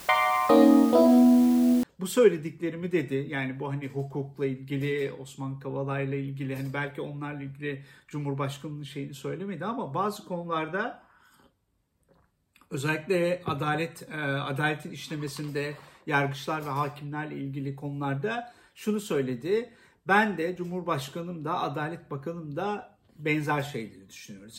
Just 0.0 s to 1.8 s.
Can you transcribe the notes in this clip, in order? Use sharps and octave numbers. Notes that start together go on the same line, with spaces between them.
D#5 F#5 A#5 C6 D6
A#3 C#4 D#4 D#5
B3 E4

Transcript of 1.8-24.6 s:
Bu söylediklerimi dedi. Yani bu hani hukukla ilgili, Osman Kavala'yla ilgili hani belki onlarla ilgili Cumhurbaşkanı'nın şeyini söylemedi ama bazı konularda özellikle adalet e, adaletin işlemesinde yargıçlar ve hakimlerle ilgili konularda şunu söyledi. Ben de Cumhurbaşkanım da Adalet Bakanım da benzer şeyleri düşünüyoruz.